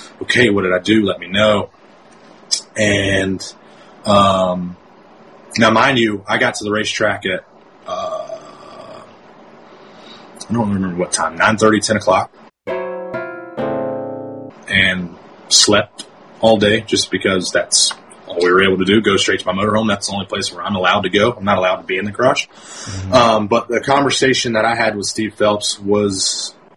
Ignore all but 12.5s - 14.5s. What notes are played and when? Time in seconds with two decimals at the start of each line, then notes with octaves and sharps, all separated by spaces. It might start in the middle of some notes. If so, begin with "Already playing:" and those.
12.67 F#3 E4 C5 C#5
13.14 E4 F4
13.57 A2 C#3 C4 D4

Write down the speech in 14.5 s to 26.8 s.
and slept all day just because that's all we were able to do, go straight to my motorhome. That's the only place where I'm allowed to go. I'm not allowed to be in the garage. Mm-hmm. Um, but the conversation that I had with Steve Phelps was,